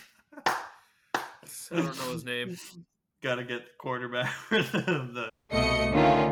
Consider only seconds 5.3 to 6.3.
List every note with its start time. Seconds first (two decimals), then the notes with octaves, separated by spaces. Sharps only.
5.52 C2 B2 A3 D#5 C#7
5.92 D3 D#3 A3 C#4 F4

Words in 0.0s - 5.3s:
I don't know his name. Got to get the quarterback for the,